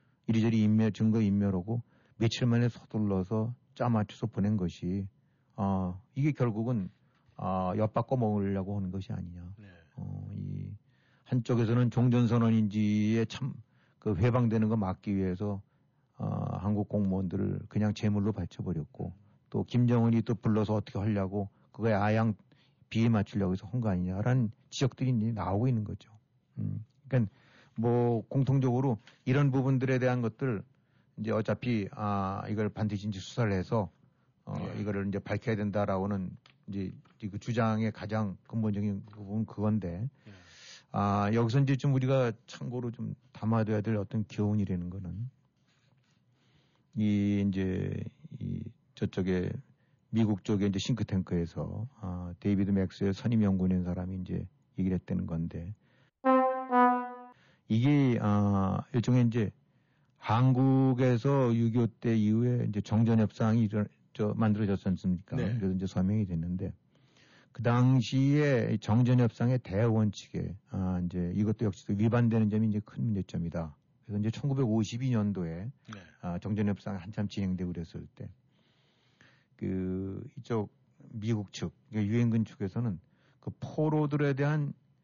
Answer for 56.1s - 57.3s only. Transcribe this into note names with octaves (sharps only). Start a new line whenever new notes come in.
C4
B3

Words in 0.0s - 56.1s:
이리저리 인멸, 증거 인멸하고 며칠 만에 서둘러서 짜맞춰서 보낸 것이, 어, 이게 결국은, 아, 엿바꿔 먹으려고 하는 것이 아니냐. 네. 어, 이, 한쪽에서는 종전선언인지에 참, 그 회방되는 거 막기 위해서, 어, 한국 공무원들을 그냥 제물로 바쳐버렸고, 또 김정은이 또 불러서 어떻게 하려고 그거에 아양 비에 맞추려고 해서 한 거 아니냐라는 지적들이 이제 나오고 있는 거죠. 음. 그러니까 뭐 공통적으로 이런 부분들에 대한 것들 이제 어차피 아 이걸 반드시 이제 수사를 해서 어 네. 이거를 이제 밝혀야 된다라고는 이제 그 주장의 가장 근본적인 부분 그건데 네. 아 여기서 이제 좀 우리가 참고로 좀 담아둬야 될 어떤 교훈이라는 거는 이 이제 이 저쪽에 미국 쪽에 이제 싱크탱크에서 아, 데이비드 맥스웰 선임 연구원인 사람이 이제 얘기를 했다는 건데